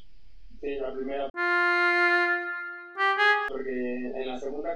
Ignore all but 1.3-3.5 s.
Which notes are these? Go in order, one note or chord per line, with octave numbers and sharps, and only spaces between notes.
F4
G4
G#4